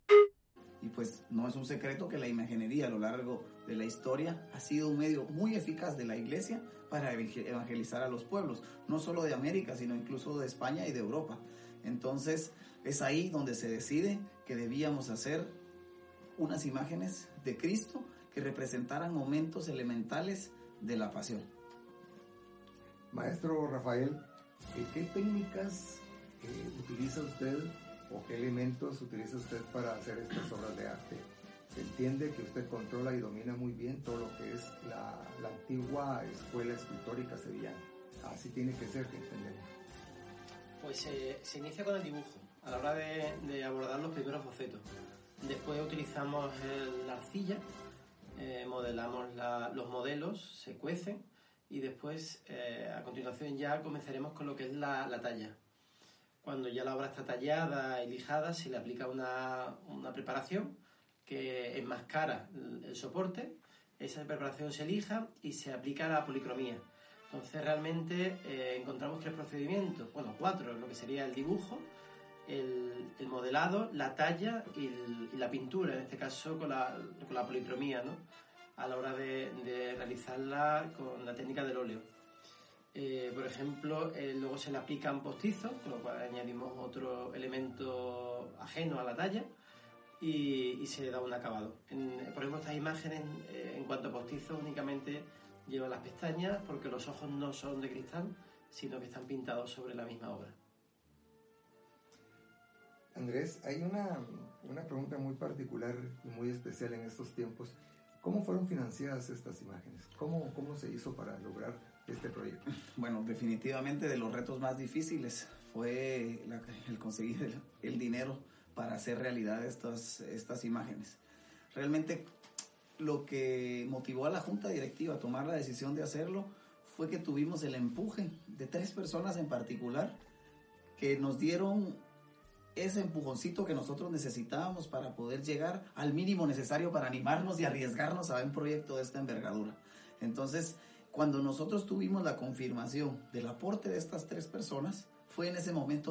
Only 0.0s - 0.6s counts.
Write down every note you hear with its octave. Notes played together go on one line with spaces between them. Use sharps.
G#4